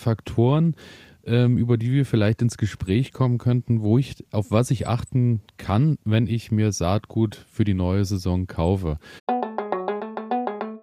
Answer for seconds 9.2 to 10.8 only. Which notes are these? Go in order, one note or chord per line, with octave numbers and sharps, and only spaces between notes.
B3
A3
G#3
F#3
G#3
A3
A3
B3
G#3
A3